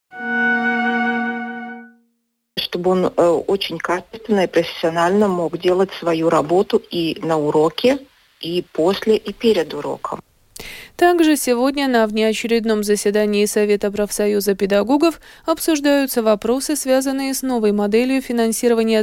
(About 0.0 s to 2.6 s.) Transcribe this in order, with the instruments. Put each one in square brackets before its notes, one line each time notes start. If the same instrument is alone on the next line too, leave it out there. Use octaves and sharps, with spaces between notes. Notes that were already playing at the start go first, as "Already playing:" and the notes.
[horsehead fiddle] A#3 F#5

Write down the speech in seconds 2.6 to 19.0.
чтобы он э, очень качественно и профессионально мог делать свою работу и на уроке, и после, и перед уроком. Также сегодня на внеочередном заседании Совета профсоюза педагогов обсуждаются вопросы, связанные с новой моделью финансирования